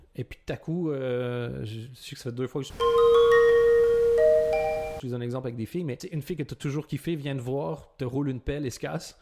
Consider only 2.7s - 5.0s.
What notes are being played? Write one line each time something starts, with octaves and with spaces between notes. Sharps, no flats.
A#4 C6
D#6
A#4 C#6
A#6
A#4
A#4
D#5
G5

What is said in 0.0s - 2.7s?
et puis tout à coup, euh, je sais que ça fait deux fois que je